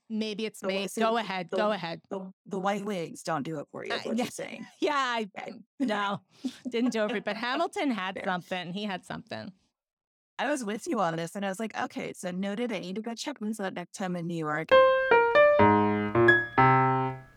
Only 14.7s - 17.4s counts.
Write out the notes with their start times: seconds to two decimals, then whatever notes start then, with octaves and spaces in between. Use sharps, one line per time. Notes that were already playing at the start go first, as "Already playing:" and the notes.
14.71 C5
15.11 A#4
15.35 D5
15.59 G#2
16.15 A#2
16.28 G#6
16.58 C3